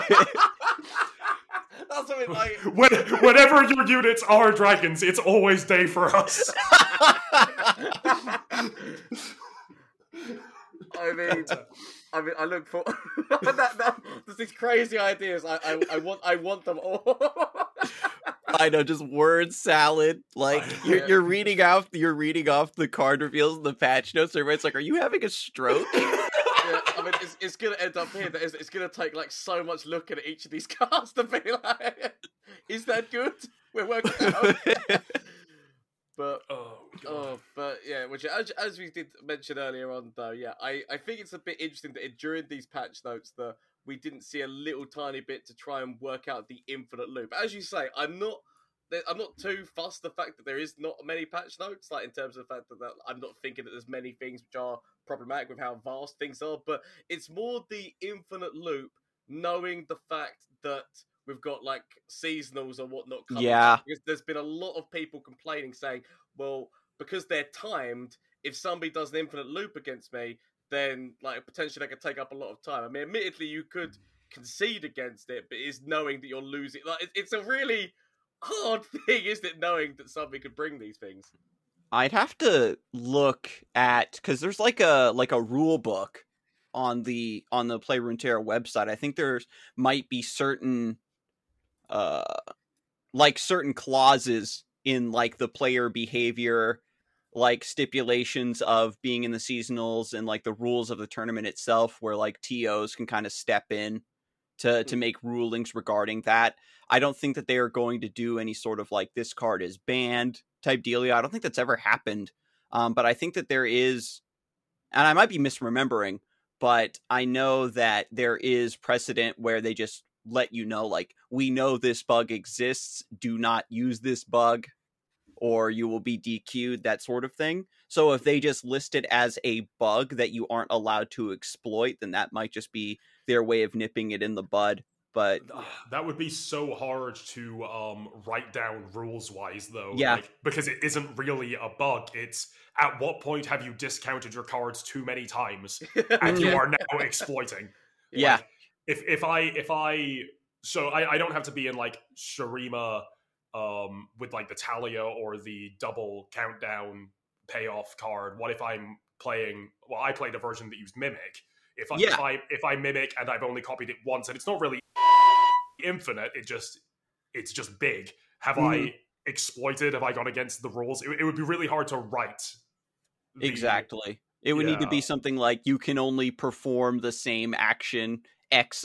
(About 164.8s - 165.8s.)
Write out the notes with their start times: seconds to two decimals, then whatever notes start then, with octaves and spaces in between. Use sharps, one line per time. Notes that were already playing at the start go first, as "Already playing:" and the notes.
164.99 B5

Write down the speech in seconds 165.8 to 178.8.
infinite, it just it's just big. Have I Mhm. exploited? Have I gone against the rules? It, it would be really hard to write. the- Exactly. It would need to be something like you can only perform the same action X